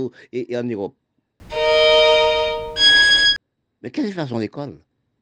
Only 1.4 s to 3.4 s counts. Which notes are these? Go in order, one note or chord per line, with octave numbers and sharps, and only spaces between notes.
A#4 D#5
G#6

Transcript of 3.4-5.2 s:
Mais qu'est-ce qu'ils font son école?